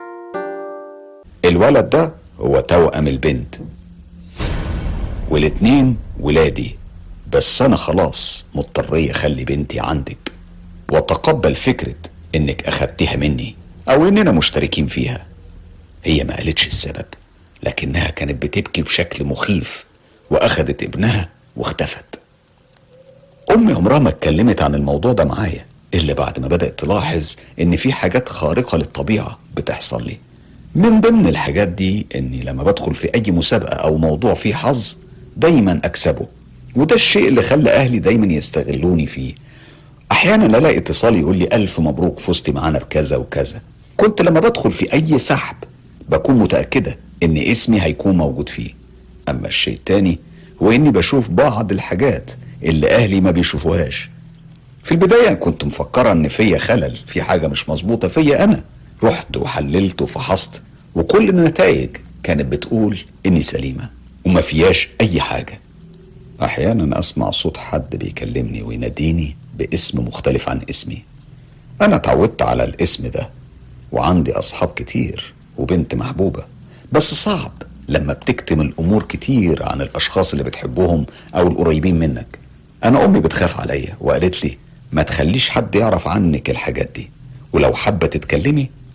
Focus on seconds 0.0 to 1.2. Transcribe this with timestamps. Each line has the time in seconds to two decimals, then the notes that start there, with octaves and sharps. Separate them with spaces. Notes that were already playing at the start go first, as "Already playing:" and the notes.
Already playing: F4 A#4
0.34 D4 G4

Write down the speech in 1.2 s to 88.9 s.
الولد ده هو توأم البنت. والاتنين ولادي. بس أنا خلاص مضطرية أخلي بنتي عندك. وتقبل فكرة إنك اخدتها مني أو إننا مشتركين فيها. هي ما قالتش السبب لكنها كانت بتبكي بشكل مخيف واخدت ابنها واختفت. أمي عمرها ما اتكلمت عن الموضوع ده معايا إلا بعد ما بدأت تلاحظ إن في حاجات خارقة للطبيعة بتحصل لي. من ضمن الحاجات دي إني لما بدخل في أي مسابقة أو موضوع فيه حظ دايما أكسبه. وده الشيء اللي خلى أهلي دايما يستغلوني فيه. أحيانا ألاقي اتصال يقول لي ألف مبروك فزتي معانا بكذا وكذا. كنت لما بدخل في أي سحب بكون متأكدة إن اسمي هيكون موجود فيه. أما الشيء التاني هو إني بشوف بعض الحاجات اللي أهلي ما بيشوفوهاش. في البداية كنت مفكرة إن فيا خلل في حاجة مش مظبوطة فيا أنا. رحت وحللت وفحصت وكل النتائج كانت بتقول إني سليمة وما فياش أي حاجة. أحيانا أسمع صوت حد بيكلمني ويناديني باسم مختلف عن اسمي. أنا اتعودت على الاسم ده وعندي أصحاب كتير. وبنت محبوبة. بس صعب لما بتكتم الأمور كتير عن الأشخاص اللي بتحبهم أو القريبين منك. أنا أمي بتخاف عليا وقالت لي ما تخليش حد يعرف عنك الحاجات دي. ولو حابة تتكلمي